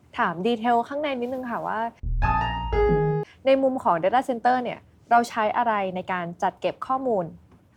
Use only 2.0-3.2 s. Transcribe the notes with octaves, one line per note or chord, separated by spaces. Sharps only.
D#1
A#1 G#5 A5 D#6
A#5
G#1 G#4
D#3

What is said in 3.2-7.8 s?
ในมุมของ Data Center เนี่ย เราใช้อะไรในการจัดเก็บข้อมูล